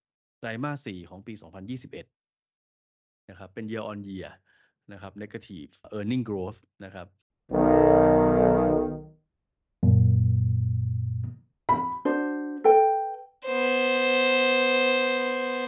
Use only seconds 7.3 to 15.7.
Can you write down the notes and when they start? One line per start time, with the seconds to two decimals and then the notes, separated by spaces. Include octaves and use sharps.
7.51 B1 D#3
9.83 F#2 A#2
11.69 B5
12.05 D4 F#4 C5
12.64 A4 B4 G5
13.46 B3 C5